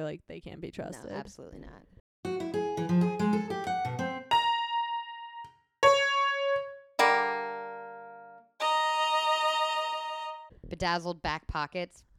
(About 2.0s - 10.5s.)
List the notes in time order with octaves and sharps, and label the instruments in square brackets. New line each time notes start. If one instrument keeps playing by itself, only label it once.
[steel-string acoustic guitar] F#4
E4
G#4
E3
F3
G#4
G#3
A4
G4
F#5
B2
C4
[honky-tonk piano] A#5
C#5
[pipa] D3 G3 A#3
[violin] D#5 A#5